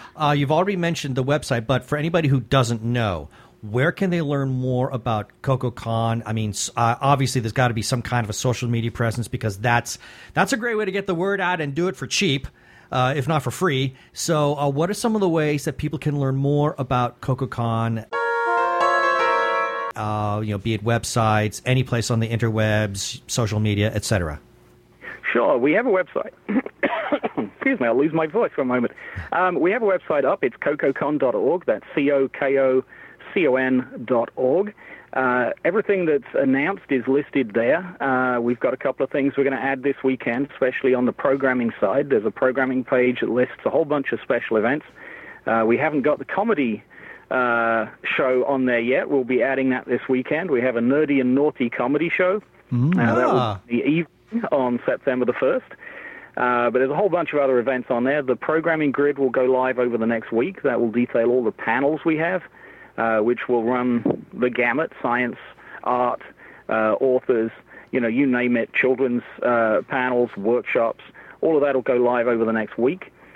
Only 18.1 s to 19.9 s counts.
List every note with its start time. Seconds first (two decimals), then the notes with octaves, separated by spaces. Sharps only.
18.12 A#4 C#5
18.46 F4
18.57 C5
18.80 C#5 E5
19.03 C5
19.14 A#4 E5
19.26 C5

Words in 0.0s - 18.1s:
uh, you've already mentioned the website, but for anybody who doesn't know, where can they learn more about CoKoCon? I mean, uh, obviously, there's got to be some kind of a social media presence because that's that's a great way to get the word out and do it for cheap, uh, if not for free. So, uh, what are some of the ways that people can learn more about CoKoCon?